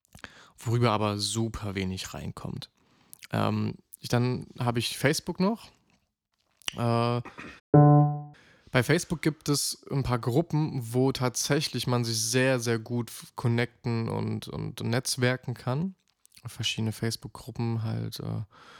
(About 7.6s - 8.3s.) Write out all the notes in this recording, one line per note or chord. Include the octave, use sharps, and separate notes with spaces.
D3